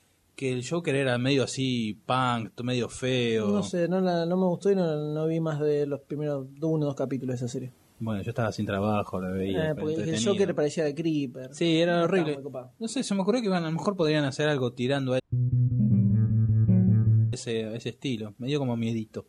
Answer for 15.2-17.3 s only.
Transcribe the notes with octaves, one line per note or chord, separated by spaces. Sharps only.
B2
B2
B2
G#3
A2 G3
A2
A2
A2
A2 F#3
A2
A2